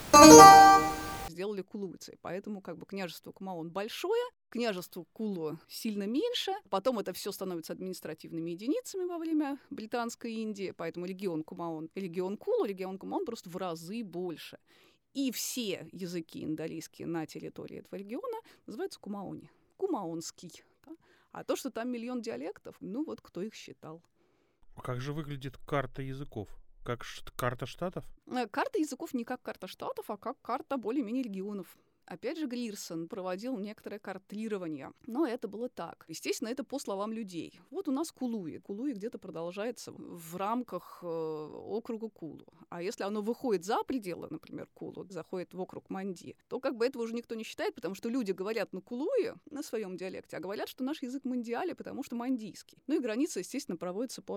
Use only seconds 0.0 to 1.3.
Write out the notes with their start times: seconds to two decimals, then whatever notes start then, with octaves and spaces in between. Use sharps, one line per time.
0.14 D4
0.22 D#4
0.30 A#4
0.38 G4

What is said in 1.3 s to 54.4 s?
сделали кулуйцы. Поэтому как бы княжество Кумаон большое, княжеству Кулу сильно меньше. Потом это все становится административными единицами во время британской Индии. Поэтому регион Кумаон, регион Кулу, регион Кумаон просто в разы больше. И все языки индолийские на территории этого региона называются кумаони. Кумаонский. Да? А то, что там миллион диалектов, ну вот кто их считал. А как же выглядит карта языков? Как карта штатов? Э, карта языков не как карта штатов, а как карта более-менее регионов. Опять же, Глирсон проводил некоторое картирование, но это было так. Естественно, это по словам людей. Вот у нас Кулуи. Кулуи где-то продолжается в рамках э, округа Кулу. А если оно выходит за пределы, например, Кулу, заходит в округ Манди, то как бы этого уже никто не считает, потому что люди говорят на Кулуи, на своем диалекте, а говорят, что наш язык мандиали, потому что мандийский. Ну и граница, естественно, проводится по